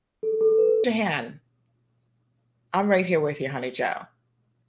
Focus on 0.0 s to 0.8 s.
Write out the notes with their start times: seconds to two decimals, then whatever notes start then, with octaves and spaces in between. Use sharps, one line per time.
0.23 A4
0.41 A4
0.58 B4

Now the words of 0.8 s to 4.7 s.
your hand. I'm right here with you, honey Joe.